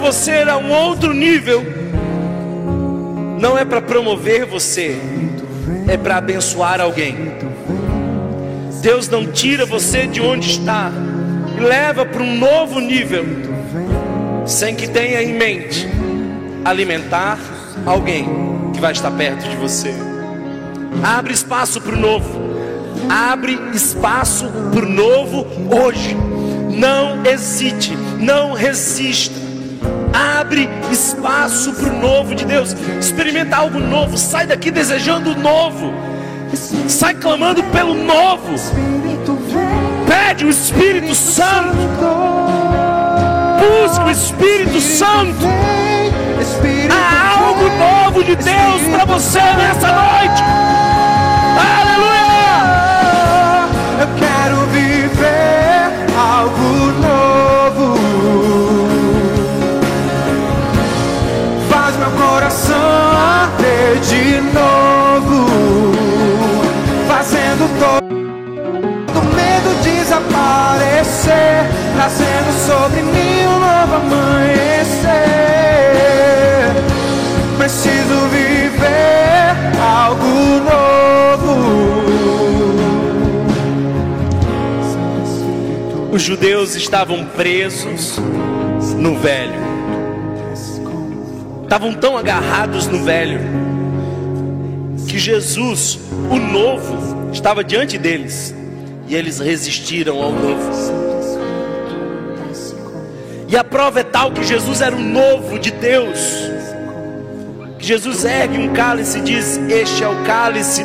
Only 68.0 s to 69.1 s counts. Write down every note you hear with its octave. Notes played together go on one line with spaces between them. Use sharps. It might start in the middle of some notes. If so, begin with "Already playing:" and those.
Already playing: F#3 F#4
B2
B2
B2
D4
F#3 F4
F#4
B2 G#3 G#4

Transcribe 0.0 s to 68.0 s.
você a um outro nível, não é para promover você, é para abençoar alguém. Deus não tira você de onde está e leva para um novo nível, sem que tenha em mente alimentar alguém que vai estar perto de você. Abre espaço para o novo. Abre espaço para o novo hoje. Não hesite, não resista. Abre espaço para o novo de Deus. Experimenta algo novo. Sai daqui desejando o novo. Sai clamando pelo novo. Pede o Espírito Santo. Busca o Espírito Santo. Há algo novo de Deus para você nessa noite.